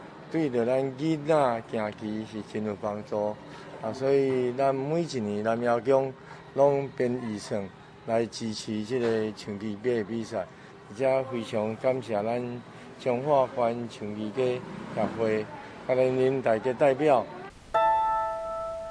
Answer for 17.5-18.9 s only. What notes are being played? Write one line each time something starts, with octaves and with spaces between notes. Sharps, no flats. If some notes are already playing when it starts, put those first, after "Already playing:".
E5 A5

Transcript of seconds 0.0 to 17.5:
对着咱囡仔行棋是真有帮助啊！所以咱每一年南瑶宫拢编预算来支持这个象棋杯的比赛，而且非常感谢咱中华关象棋界协会，啊，咱恁大家代表